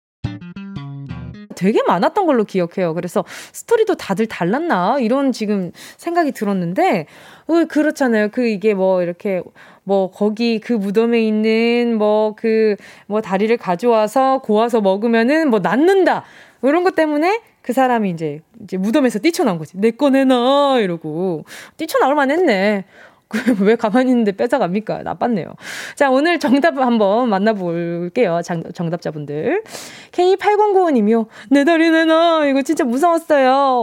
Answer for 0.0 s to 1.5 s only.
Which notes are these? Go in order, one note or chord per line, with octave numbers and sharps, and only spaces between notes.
A2 F#3 D4
F3
G3
C#3
D#2 B2 F3
G#3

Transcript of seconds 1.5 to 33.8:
되게 많았던 걸로 기억해요. 그래서 스토리도 다들 달랐나? 이런 지금 생각이 들었는데, 어, 그렇잖아요. 그 이게 뭐 이렇게 뭐 거기 그 무덤에 있는 뭐 그뭐 다리를 가져와서 고아서 먹으면은 뭐 낫는다. 이런 것 때문에 그 사람이 이제, 이제 무덤에서 뛰쳐나온 거지. 내거 내놔! 이러고. 뛰쳐나올 만 했네. 왜 가만히 있는데 뺏어갑니까? 나빴네요. 자, 오늘 정답 한번 만나볼게요. 장, 정답자분들. K8095님이요. 내 다리 내놔. 이거 진짜 무서웠어요.